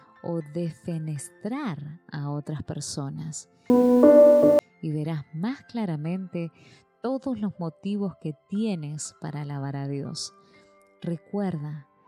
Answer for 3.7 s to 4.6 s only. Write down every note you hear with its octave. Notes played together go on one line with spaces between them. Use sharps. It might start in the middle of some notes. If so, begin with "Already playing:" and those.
Already playing: B3
D4
D4